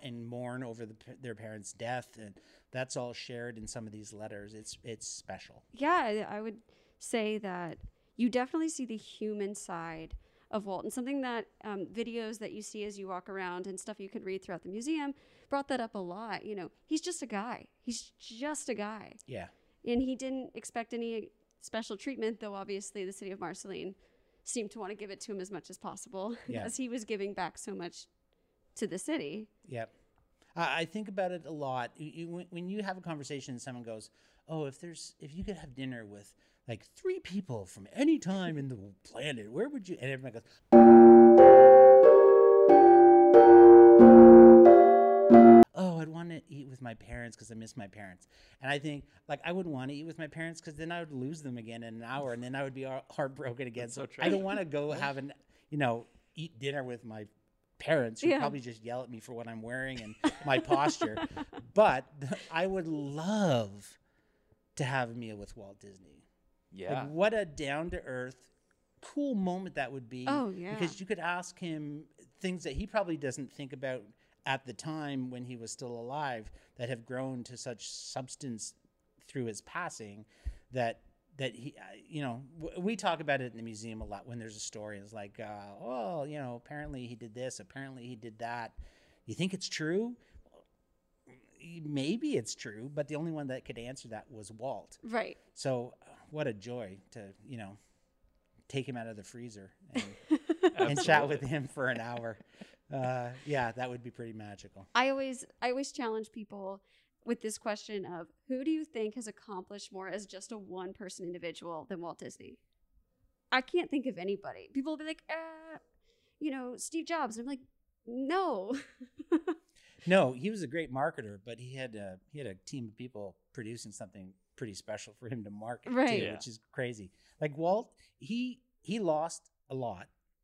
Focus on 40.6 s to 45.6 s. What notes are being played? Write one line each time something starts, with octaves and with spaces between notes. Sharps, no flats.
A#3 F4 D5 G5
G4 C5 G5
G4 A#4 D5
D4 F4 D5 G5
F4 A#4 D5 G5
A#3 F4 C5 G5
G4 D5 F5
A#3 F4 D5 F5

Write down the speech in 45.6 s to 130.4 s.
"Oh, I'd want to eat with my parents because I miss my parents." And I think like I wouldn't want to eat with my parents because then I would lose them again in an hour, and then I would be heartbroken again. So I don't want to go have an you know eat dinner with my parents who Yeah. probably just yell at me for what I'm wearing and my posture. But I would love to have a meal with Walt Disney. Yeah. Like what a down to earth, cool moment that would be. Oh, yeah. Because you could ask him things that he probably doesn't think about at the time when he was still alive that have grown to such substance through his passing that that he uh, you know we talk about it in the museum a lot when there's a story it's like uh, oh you know apparently he did this apparently he did that you think it's true maybe it's true but the only one that could answer that was walt Right. so uh, what a joy to you know take him out of the freezer and, and chat with him for an hour. Uh, yeah, that would be pretty magical. I always I always challenge people with this question of who do you think has accomplished more as just a one person individual than Walt Disney? I can't think of anybody. People will be like, uh, you know, Steve Jobs. And I'm like, no. no, he was a great marketer, but he had a, he had a team of people producing something pretty special for him to market, Right. too, Yeah. which is crazy. Like Walt, he he lost a lot,